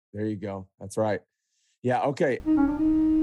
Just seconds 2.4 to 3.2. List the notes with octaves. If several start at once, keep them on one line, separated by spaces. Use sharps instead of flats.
D#4
C#4
D4
D#4